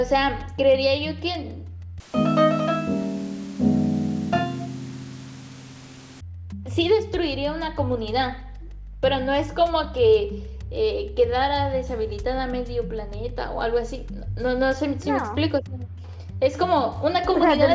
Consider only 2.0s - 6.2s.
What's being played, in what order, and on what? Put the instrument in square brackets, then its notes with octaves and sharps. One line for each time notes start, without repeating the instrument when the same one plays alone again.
[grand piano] D#3 G#3 B3 [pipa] D#5
[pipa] E5
D#4 D#5
E5
D#5
E4 E5
[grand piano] G3 A#3 C#4
F#2 D#3 G#3 B3
[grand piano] C3 F3 A#3 [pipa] F4 F5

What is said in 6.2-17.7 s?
sí destruiría una comunidad. Pero no es como que eh, quedara deshabilitada medio planeta o algo así. No, no sé si me explico. Es como una comunidad.